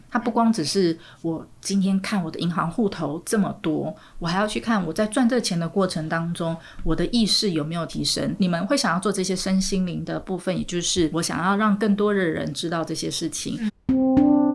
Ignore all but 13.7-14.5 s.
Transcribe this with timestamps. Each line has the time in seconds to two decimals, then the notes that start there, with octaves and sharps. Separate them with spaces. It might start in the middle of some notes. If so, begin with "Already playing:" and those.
13.89 C4
14.17 D4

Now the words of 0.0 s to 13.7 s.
它不光只是我今天看我的银行户头这么多，我还要去看我在赚这钱的过程当中，我的意识有没有提升。你们会想要做这些身心灵的部分，也就是我想要让更多的人知道这些事情。